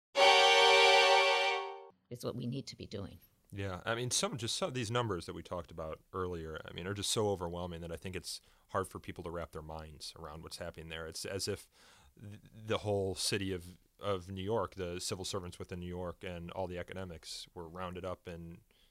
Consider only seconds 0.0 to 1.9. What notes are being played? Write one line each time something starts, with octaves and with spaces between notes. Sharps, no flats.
G4 A#4 C#5 F#5 G5 A5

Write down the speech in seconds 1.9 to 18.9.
is what we need to be doing. Yeah, I mean, some just some of these numbers that we talked about earlier. I mean, are just so overwhelming that I think it's hard for people to wrap their minds around what's happening there. It's as if the whole city of of New York, the civil servants within New York, and all the academics were rounded up and